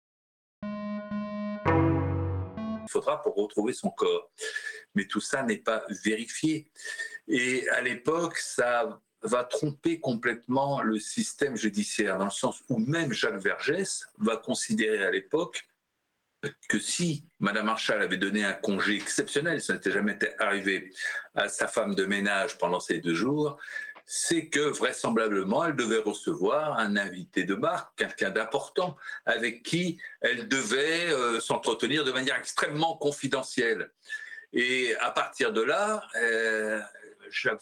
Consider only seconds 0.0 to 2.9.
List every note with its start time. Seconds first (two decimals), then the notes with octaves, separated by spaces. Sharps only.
0.63 G#3
1.11 G#3
1.66 F#2 C#3 E3
2.57 A3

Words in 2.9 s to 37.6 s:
faudra pour retrouver son corps. Mais tout ça n'est pas vérifié. Et à l'époque, ça va tromper complètement le système judiciaire, dans le sens où même Jacques Vergès va considérer à l'époque que si Madame Marshall avait donné un congé exceptionnel, ça n'était jamais arrivé à sa femme de ménage pendant ces deux jours, c'est que vraisemblablement elle devait recevoir un invité de marque, quelqu'un d'important, avec qui elle devait euh, s'entretenir de manière extrêmement confidentielle. Et à partir de là, euh, Jacques